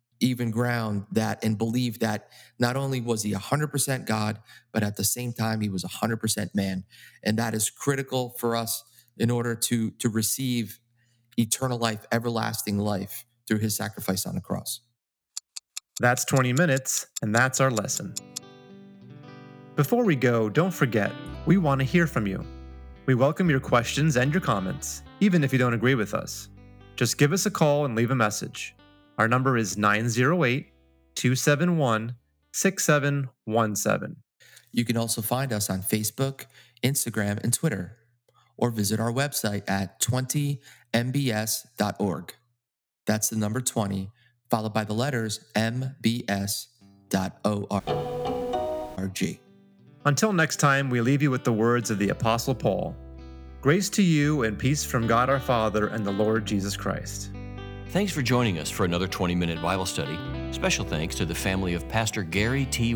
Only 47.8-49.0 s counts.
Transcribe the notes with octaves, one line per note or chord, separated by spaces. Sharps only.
D2 G#2 E3 B3
B1 C4
D#4 F#4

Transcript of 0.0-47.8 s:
even ground that and believe that not only was he 100% God, but at the same time, he was 100% man. And that is critical for us in order to, to receive eternal life, everlasting life through his sacrifice on the cross. That's 20 minutes, and that's our lesson. Before we go, don't forget, we want to hear from you. We welcome your questions and your comments, even if you don't agree with us. Just give us a call and leave a message. Our number is 908 271 6717. You can also find us on Facebook, Instagram, and Twitter, or visit our website at 20mbs.org. That's the number 20, followed by the letters mbs.org.